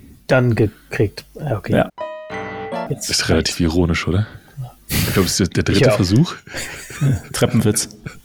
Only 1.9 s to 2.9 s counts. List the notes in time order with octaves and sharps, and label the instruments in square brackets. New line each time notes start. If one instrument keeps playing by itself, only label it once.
[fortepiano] D#5 B5
[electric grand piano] B1 G2 B6 [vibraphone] A4 G5
[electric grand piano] F3 D5 E5 [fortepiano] A#3 [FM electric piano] C#5 F5 A5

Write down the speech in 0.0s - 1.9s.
dann gekriegt. Okay, ja.